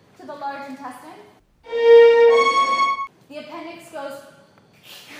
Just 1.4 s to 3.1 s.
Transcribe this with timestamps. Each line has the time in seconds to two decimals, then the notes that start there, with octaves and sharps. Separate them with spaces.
1.71 A#4
2.32 C#6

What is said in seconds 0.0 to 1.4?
to the large intestine,